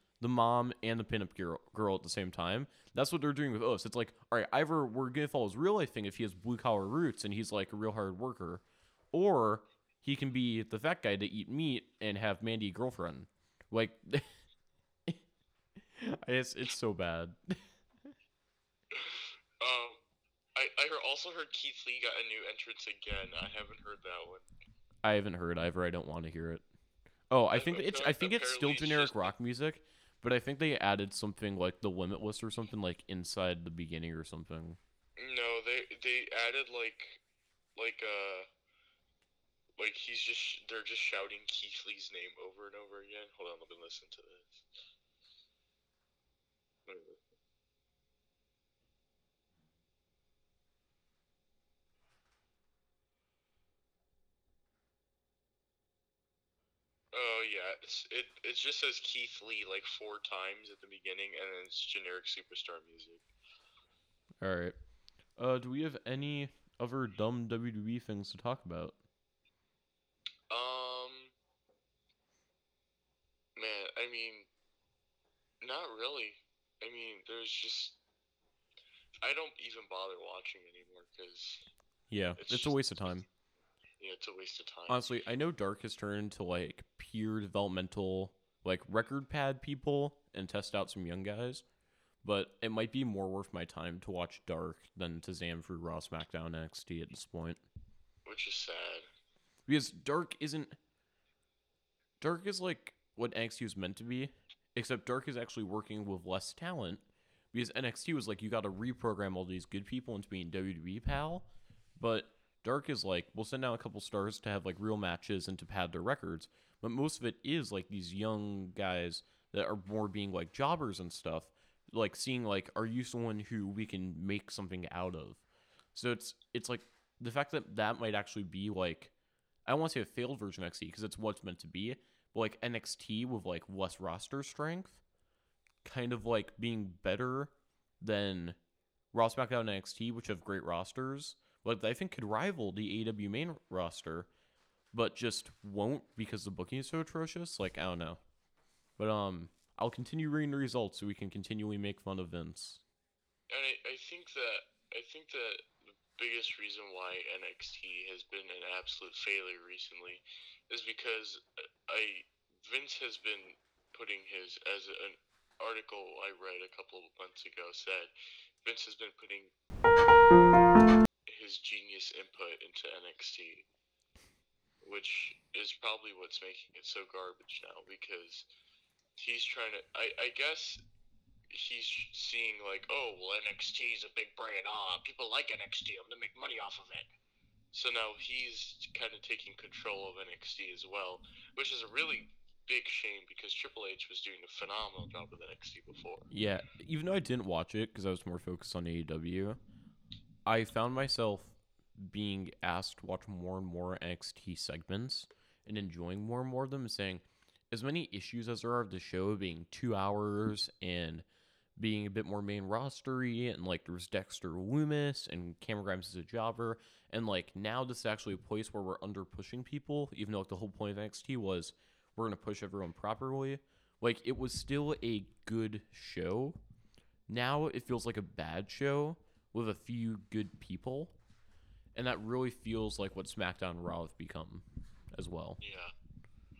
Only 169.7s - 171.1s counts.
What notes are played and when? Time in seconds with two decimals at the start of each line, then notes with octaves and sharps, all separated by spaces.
169.84 A#4
170.08 A#4
170.31 F3
170.53 F4
170.75 A3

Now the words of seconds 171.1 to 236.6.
his genius input into NXT, which is probably what's making it so garbage now because he's trying to. I, I guess he's seeing like, oh, well, NXT is a big brand. Ah, people like NXT. I'm gonna make money off of it. So now he's kind of taking control of NXT as well, which is a really big shame because Triple H was doing a phenomenal job with NXT before. Yeah, even though I didn't watch it because I was more focused on AEW, I found myself being asked to watch more and more NXT segments and enjoying more and more of them saying, as many issues as there are of the show being two hours and being a bit more main rostery and like there was Dexter Lumis and Cameron Grimes as a jobber and like now this is actually a place where we're under pushing people even though like the whole point of NXT was we're gonna push everyone properly. Like it was still a good show. Now it feels like a bad show with a few good people and that really feels like what SmackDown Raw have become as well. Yeah.